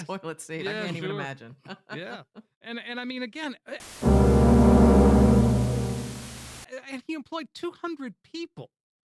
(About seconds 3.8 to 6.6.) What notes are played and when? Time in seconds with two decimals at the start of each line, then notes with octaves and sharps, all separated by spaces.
4.03 C#2 B2 G3 A#3 B3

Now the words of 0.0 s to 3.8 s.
toilet seat. Yeah, I can't even imagine. Yeah. and and I mean, again,